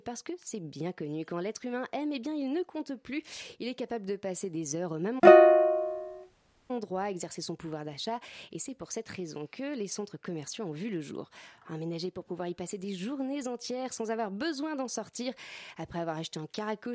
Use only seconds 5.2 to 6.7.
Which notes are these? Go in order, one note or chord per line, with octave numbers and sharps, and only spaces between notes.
F4 F#4 D#5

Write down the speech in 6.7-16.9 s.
endroit, exercer son pouvoir d'achat, et c'est pour cette raison que les centres commerciaux ont vu le jour. Aménagés pour pouvoir y passer des journées entières sans avoir besoin d'en sortir. Après avoir acheté un caraco